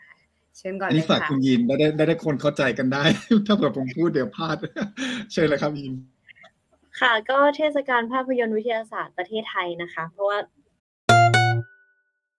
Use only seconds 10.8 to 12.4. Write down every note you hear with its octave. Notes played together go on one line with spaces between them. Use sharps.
A#2 F5
F#5